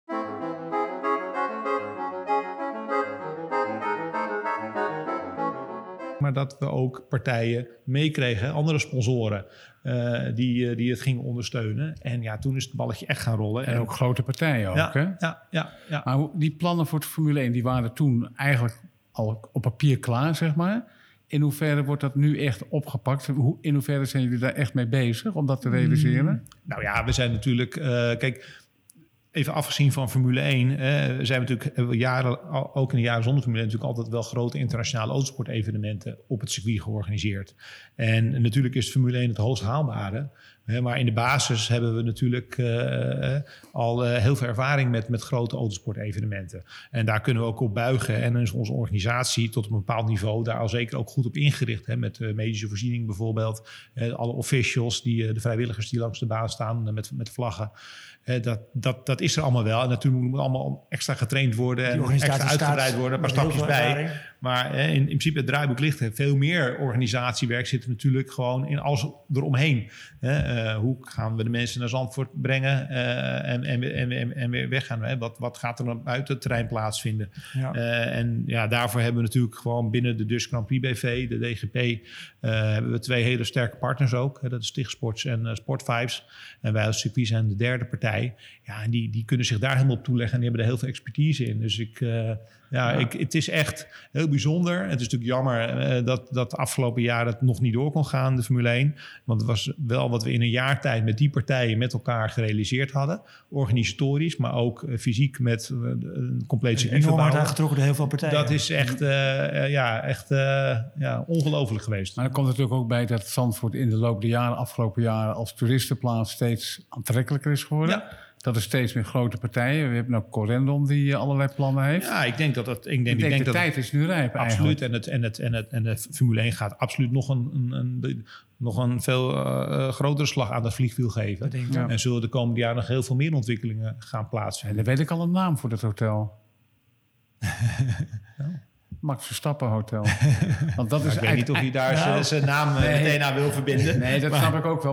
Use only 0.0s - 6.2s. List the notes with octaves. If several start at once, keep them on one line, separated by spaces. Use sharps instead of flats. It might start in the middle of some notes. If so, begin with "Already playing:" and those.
A3 C4 E4
G#2
E3 C4 E4
E3
C4 E4 G#4
F#3
C#4 E4 G#4 C#5
F#3
C#4 F#4 C5
A3
C#4 G#4 C5
G#2
F#3 C#4
F#3
C#4 G#4 D#5
F#3
C#4 E4
A3
C#4 G#4 C5
G#2
D#3 F#3
E3
C4 D#4 G#4 C5
A2
G#3 D#4 A4 D#5
E3
A3 D#4 A4 C5
G#3
D#4 A4 C#5 E5
A2
G#3 D#4 F#4 C#5
D#3
F#3 C4 E4 A4
F#2
E3 A3 C#4
C3
F#3 A3
F#3
C4 E4 C5